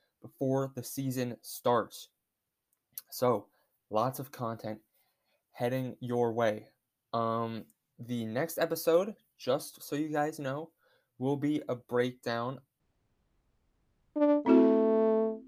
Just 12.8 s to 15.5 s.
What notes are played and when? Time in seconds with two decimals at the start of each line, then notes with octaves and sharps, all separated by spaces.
14.16 D4
14.46 A3 C4 E4 F#4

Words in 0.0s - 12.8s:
before the season starts. So, lots of content heading your way. Um, the next episode, just so you guys know, will be a breakdown